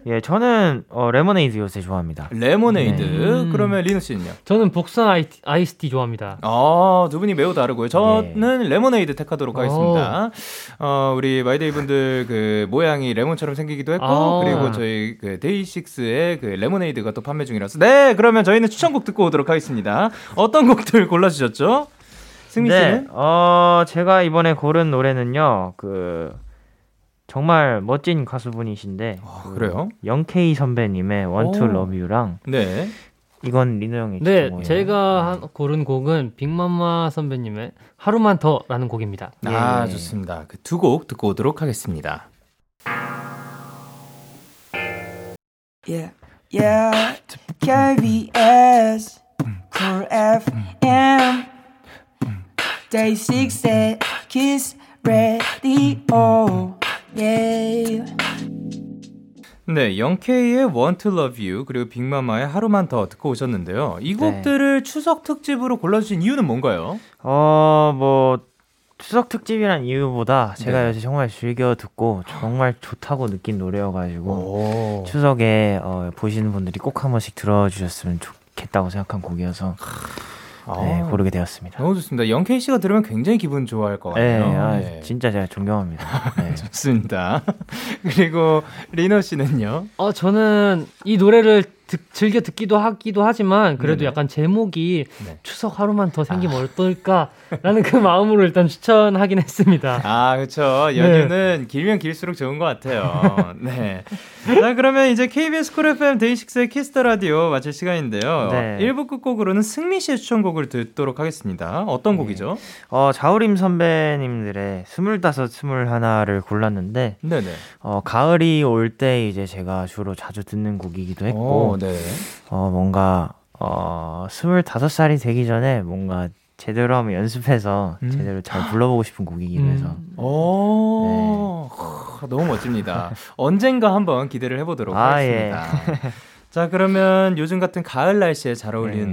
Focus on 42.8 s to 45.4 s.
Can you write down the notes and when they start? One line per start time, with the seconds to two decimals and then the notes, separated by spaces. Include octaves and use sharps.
42.86 A#2 C#3 F3 G3 A#3 B3
44.74 G#1 F2 F4 C5 D5